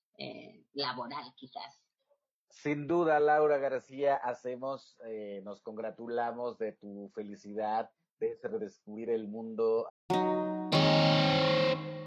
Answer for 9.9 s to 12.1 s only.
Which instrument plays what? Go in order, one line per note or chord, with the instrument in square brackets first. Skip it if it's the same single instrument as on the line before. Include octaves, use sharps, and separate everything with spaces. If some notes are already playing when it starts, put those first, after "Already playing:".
[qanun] F#3 D#4
[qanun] D#3 G#3 [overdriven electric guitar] C4 C#5